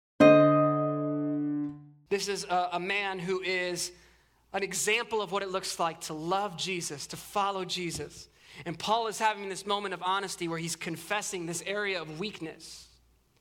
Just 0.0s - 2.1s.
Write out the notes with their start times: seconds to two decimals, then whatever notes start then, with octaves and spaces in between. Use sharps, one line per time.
0.20 D3 C5 D#5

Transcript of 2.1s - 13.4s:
This is a, a man who is an example of what it looks like to love Jesus, to follow Jesus. And Paul is having this moment of honesty where he's confessing this area of weakness.